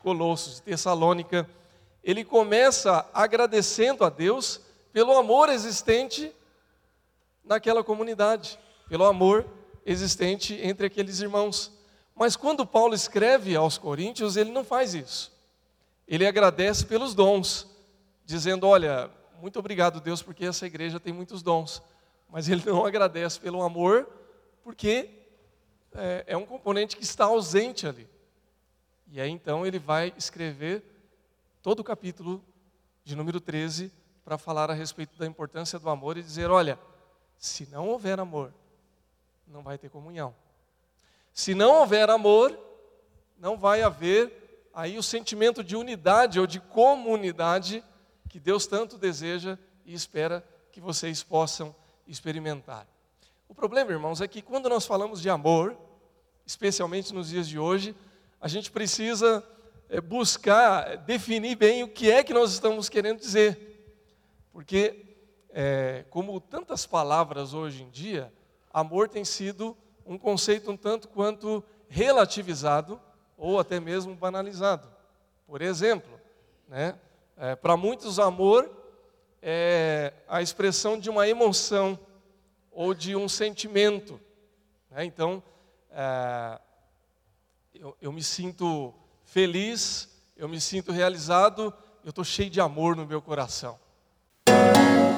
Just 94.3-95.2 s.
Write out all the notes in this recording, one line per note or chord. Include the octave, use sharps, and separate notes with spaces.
G#2 F#3 B3
A#3 C#4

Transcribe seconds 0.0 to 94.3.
Colossos, de Tessalônica, ele começa agradecendo a Deus pelo amor existente naquela comunidade, pelo amor existente entre aqueles irmãos. Mas quando Paulo escreve aos Coríntios, ele não faz isso. Ele agradece pelos dons, dizendo: Olha, muito obrigado, Deus, porque essa igreja tem muitos dons. Mas ele não agradece pelo amor, porque é, é um componente que está ausente ali. E aí então ele vai escrever todo o capítulo de número 13 para falar a respeito da importância do amor e dizer: olha, se não houver amor, não vai ter comunhão. Se não houver amor, não vai haver aí o sentimento de unidade ou de comunidade que Deus tanto deseja e espera que vocês possam experimentar. O problema, irmãos, é que quando nós falamos de amor, especialmente nos dias de hoje, a gente precisa é, buscar definir bem o que é que nós estamos querendo dizer. Porque, é, como tantas palavras hoje em dia, amor tem sido um conceito um tanto quanto relativizado ou até mesmo banalizado. Por exemplo, né, é, para muitos, amor é a expressão de uma emoção ou de um sentimento. Né? Então, é, eu, eu me sinto feliz, eu me sinto realizado, eu estou cheio de amor no meu coração.